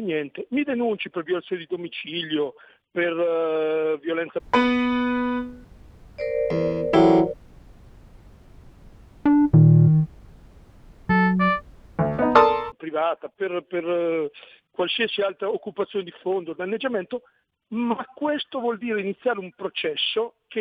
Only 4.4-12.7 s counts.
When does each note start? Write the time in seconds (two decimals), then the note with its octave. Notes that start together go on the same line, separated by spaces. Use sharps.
4.53 B3 B4
6.18 A#4 C5 D5
6.50 E2
6.93 A1 A2 F#3 E4 G4
9.25 D4
9.53 A#2 D#3
11.09 F#3 A4
11.40 D5
11.99 D2
12.19 B3 D#4
12.35 A4 A#4 D5 A5 C6 D#6